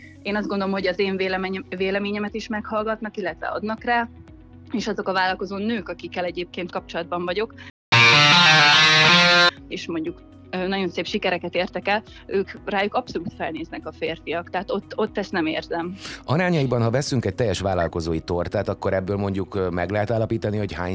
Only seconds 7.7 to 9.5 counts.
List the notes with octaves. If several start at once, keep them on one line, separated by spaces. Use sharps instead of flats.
A#2
D3
F3
D#3
D3
D#3
D#3
F3